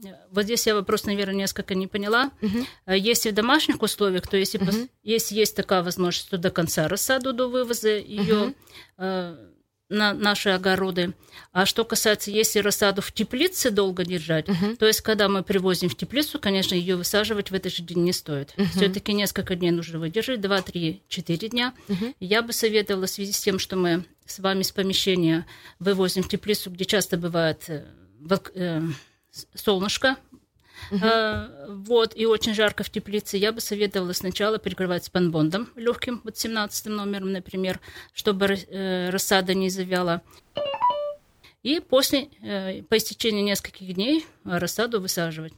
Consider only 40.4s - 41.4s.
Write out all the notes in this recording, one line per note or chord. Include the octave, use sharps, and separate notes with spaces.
D5
C#5
A5
B5
D5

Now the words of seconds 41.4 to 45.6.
И после, э, по истечении нескольких дней рассаду высаживать.